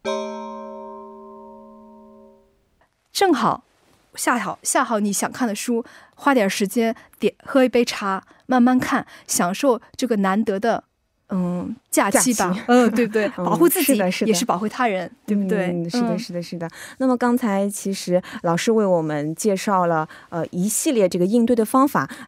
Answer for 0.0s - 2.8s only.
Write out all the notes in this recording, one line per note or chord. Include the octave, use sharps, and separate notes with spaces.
A3 G4 C#5 D#5 A#5 C6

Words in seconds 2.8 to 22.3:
正好。下好下好你想看的书，花点时间点喝一杯茶，慢慢看，享受这个难得的。嗯，假期吧， 嗯，对对？保护自己也是保护他人，对不对？是的，是的，是的。那么刚才其实老师为我们介绍了呃一系列这个应对的方法，